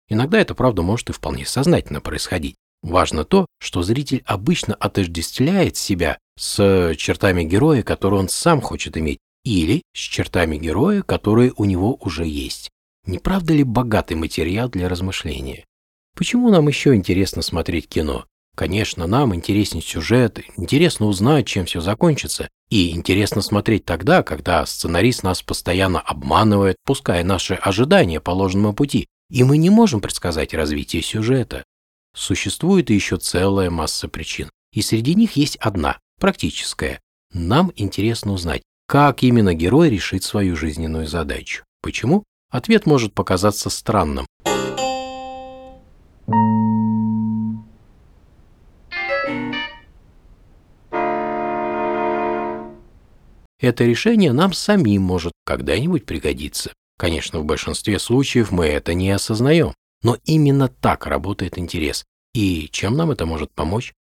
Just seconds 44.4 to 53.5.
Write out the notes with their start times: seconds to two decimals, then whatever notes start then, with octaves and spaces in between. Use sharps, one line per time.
44.46 C2 D4 G#4 A#5
44.78 C4
46.28 A2 A3 A#5
48.92 F4 G4
49.09 C#5 E5
49.26 B2 D#3 D4
49.53 D#4 D5
50.92 A2 D3 D#4 F4